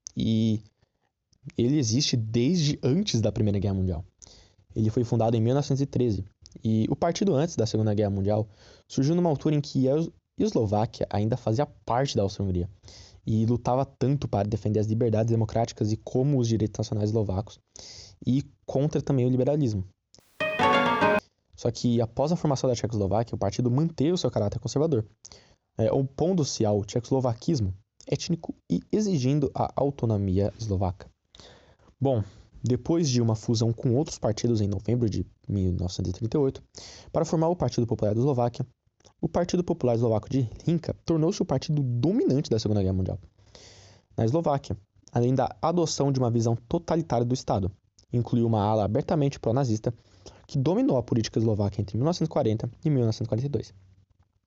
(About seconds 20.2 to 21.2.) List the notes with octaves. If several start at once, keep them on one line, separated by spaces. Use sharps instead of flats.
D#5
B3 A4 C#5
C#5 F5
A#3
G#3 D#4